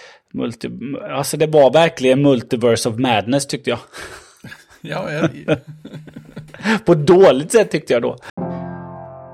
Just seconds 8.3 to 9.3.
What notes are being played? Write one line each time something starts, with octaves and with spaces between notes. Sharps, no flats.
F2 C3 F3 C5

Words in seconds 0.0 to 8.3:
multi... Alltså det var verkligen multiverse of madness tyckte jag. Ja, jag... På ett dåligt sätt tyckte jag då.